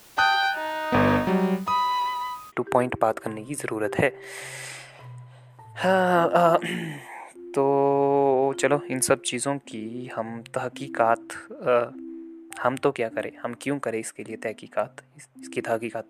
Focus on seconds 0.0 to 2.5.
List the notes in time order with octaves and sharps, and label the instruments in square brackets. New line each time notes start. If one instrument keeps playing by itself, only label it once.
[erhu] G5 [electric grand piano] A5 D#6 F#6
[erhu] D#4
[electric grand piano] G1 B3
F#3 G3
[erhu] B5 [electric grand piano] D#6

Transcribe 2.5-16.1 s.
two point बात करने की ज़रूरत है। हाँ, आ, तो चलो इन सब चीज़ों की हम तहकीकात हम तो क्या करें? हम क्यों करें इसके लिए तहकीकात? इसकी तहकीकात